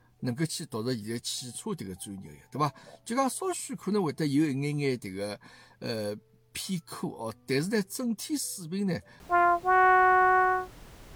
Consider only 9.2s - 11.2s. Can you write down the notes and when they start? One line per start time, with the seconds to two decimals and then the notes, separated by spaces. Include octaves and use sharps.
9.30 F4
9.65 F#4